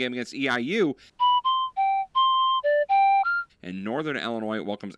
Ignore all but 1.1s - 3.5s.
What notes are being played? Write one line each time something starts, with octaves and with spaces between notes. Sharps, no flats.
B5
C6
G5
C6
D5
G5
F6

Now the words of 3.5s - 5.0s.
And Northern Illinois welcomes